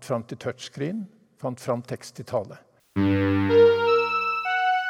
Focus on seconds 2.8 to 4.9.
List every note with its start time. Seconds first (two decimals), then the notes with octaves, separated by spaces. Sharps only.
2.96 G2
3.49 A#4
3.86 E6
4.45 F#5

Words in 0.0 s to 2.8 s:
fram til touchscreen, fant fram tekst til tale.